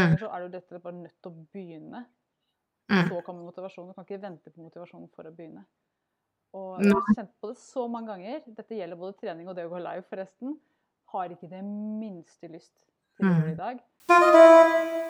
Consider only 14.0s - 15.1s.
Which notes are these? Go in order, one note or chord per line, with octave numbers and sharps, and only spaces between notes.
F4
D#5
E4